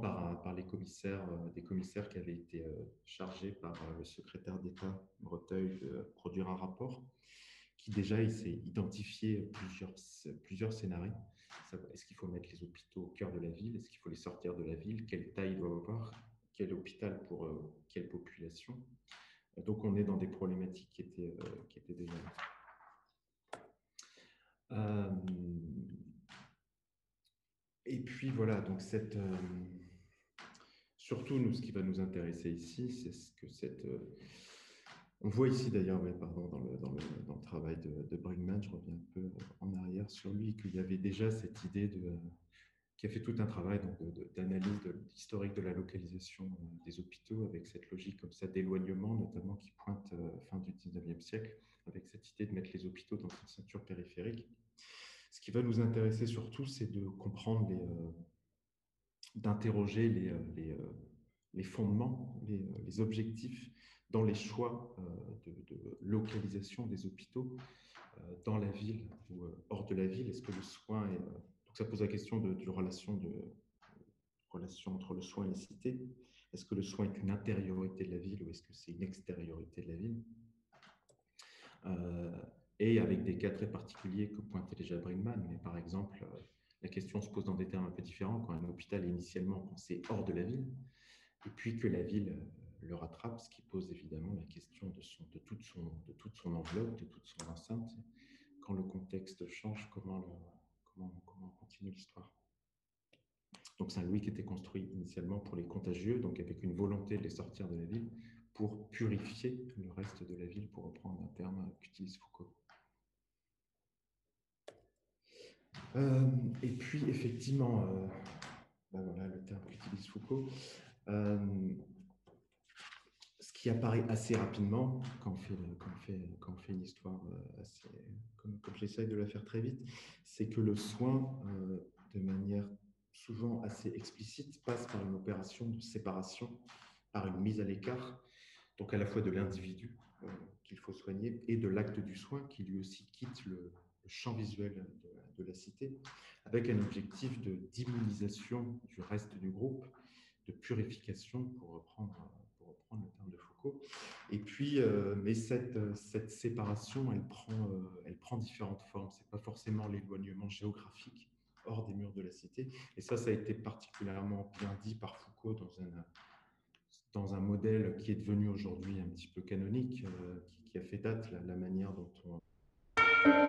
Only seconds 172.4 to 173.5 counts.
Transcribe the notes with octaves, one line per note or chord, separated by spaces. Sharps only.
A#4 C#7
C4 D4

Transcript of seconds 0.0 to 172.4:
par, les commissaires, euh, des commissaires qui avaient été euh, chargés par le secrétaire d'État Breteuil de produire un rapport qui déjà il s'est identifié plusieurs, scénarios. Est-ce qu'il faut mettre les hôpitaux au cœur de la ville? Est-ce qu'il faut les sortir de la ville? Quelle taille doit avoir? Quel hôpital pour euh, quelle population? Donc on est dans des problématiques qui étaient, euh, déjà. Euh, et puis voilà, donc cette, surtout nous, ce qui va nous intéresser ici, c'est ce que cette on voit ici d'ailleurs, pardon, dans le, dans, le, dans le, travail de, de Brinkman, je reviens un peu en arrière sur lui, qu'il y avait déjà cette idée de, qui a fait tout un travail d'analyse historique de la localisation euh, des hôpitaux avec cette logique comme ça d'éloignement, notamment qui pointe euh, fin du 19e siècle, avec cette idée de mettre les hôpitaux dans une ceinture périphérique. Ce qui va nous intéresser surtout, c'est de comprendre euh, d'interroger les, les, les, fondements, les, objectifs dans les choix euh, de, localisation des hôpitaux euh, dans la ville ou euh, hors de la ville Est-ce que le soin est... Donc ça pose la question de, de, relation entre le soin et la cité. Est-ce que le soin est une intériorité de la ville ou est-ce que c'est une extériorité de la ville? Et avec des cas très particuliers que pointait déjà Brinkman, mais par exemple, la question se pose dans des termes un peu différents quand un hôpital est initialement pensé hors de la ville, et puis que la ville le rattrape, ce qui pose évidemment la question de, toute, son, enveloppe, de toute son enceinte. Quand le contexte change, comment continue l'histoire? Donc Saint-Louis qui était construit initialement pour les contagieux, donc avec une volonté de les sortir de la ville, pour purifier le reste de la ville, pour reprendre un terme qu'utilise Foucault. Euh, et puis, effectivement, euh, ben voilà le terme qu'utilise Foucault. Euh, qui apparaît assez rapidement quand on fait, quand on fait, quand on fait une histoire assez, comme, comme j'essaye de la faire très vite, c'est que le soin, de manière souvent assez explicite, passe par une opération de séparation, par une mise à l'écart, donc à la fois de l'individu qu'il faut soigner et de l'acte du soin qui lui aussi quitte le, champ visuel de, la cité, avec un objectif d'immunisation du reste du groupe, de purification, pour reprendre, le terme de Foucault. Et puis, euh, mais cette, cette séparation, elle prend, euh, elle prend différentes formes. Ce n'est pas forcément l'éloignement géographique hors des murs de la cité. Et ça, ça a été particulièrement bien dit par Foucault dans un, dans un modèle qui est devenu aujourd'hui un petit peu canonique, euh, qui, a fait date, la, manière dont